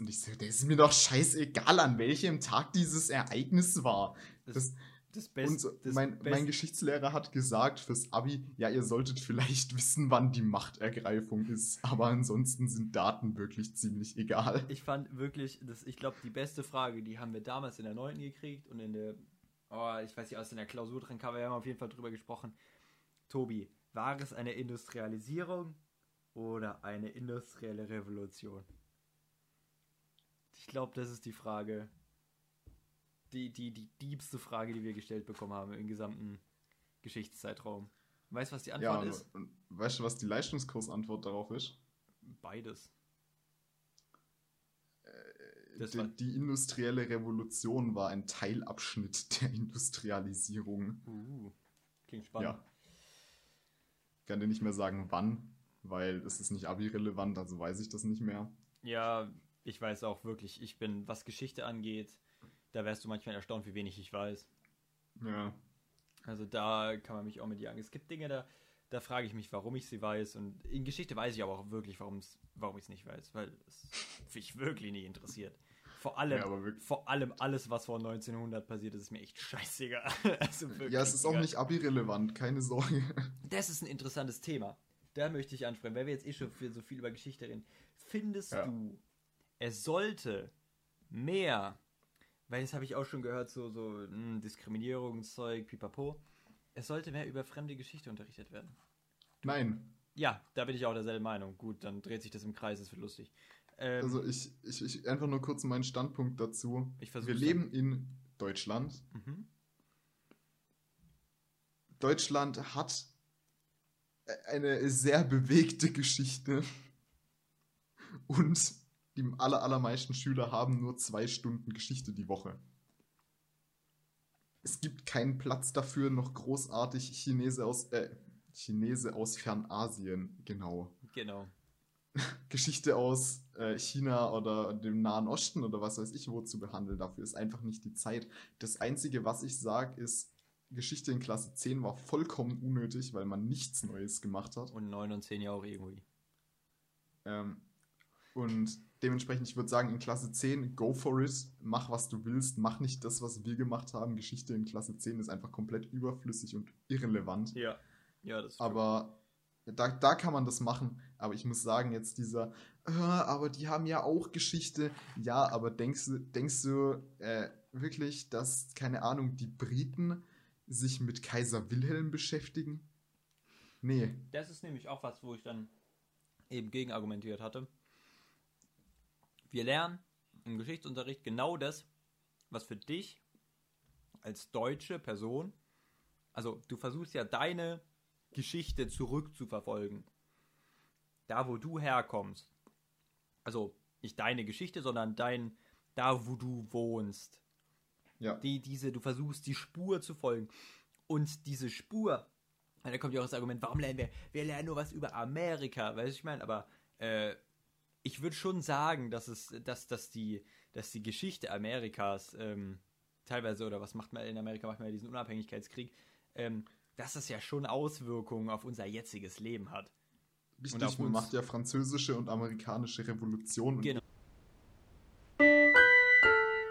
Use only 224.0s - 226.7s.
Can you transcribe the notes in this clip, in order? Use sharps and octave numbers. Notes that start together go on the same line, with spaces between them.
D4 B6
B4 F#6 G6
A4 F6